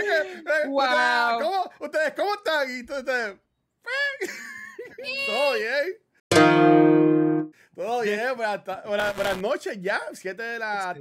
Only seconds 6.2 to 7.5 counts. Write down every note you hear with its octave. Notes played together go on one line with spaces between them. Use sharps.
D#3 F3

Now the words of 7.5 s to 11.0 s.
Todo bien. Buenas, buenas, buenas, noches ya. Siete de la sí.